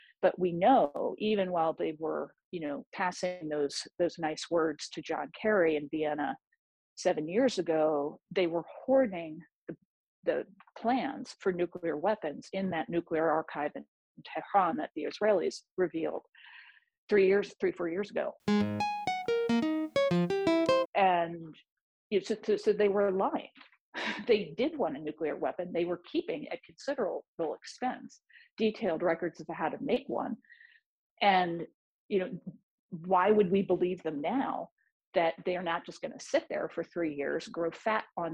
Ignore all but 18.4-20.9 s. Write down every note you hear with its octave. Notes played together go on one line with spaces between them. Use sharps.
G#3
G#2
G#5
F#5
A#4
A#3
D#4
C#5
F3
G4
E4
C5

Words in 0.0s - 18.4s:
But we know even while they were you know passing those those nice words to john kerry in vienna seven years ago they were hoarding the, the plans for nuclear weapons in that nuclear archive in tehran that the israelis revealed three years three four years ago.